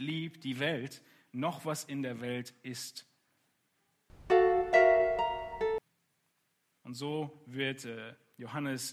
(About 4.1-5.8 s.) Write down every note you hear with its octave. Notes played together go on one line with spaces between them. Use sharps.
F#4 A4 F5
F#4 A#4 E5 F5
A#5
A4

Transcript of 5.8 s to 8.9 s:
Und so wird äh, Johannes